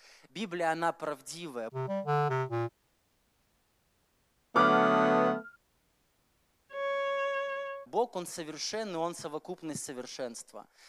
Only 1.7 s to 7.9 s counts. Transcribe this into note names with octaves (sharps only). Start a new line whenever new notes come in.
C3
G3
D3
C3
A#2
D3 F#3 A3 B3 D6 F6
C#5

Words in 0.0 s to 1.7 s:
Библия, она правдивая.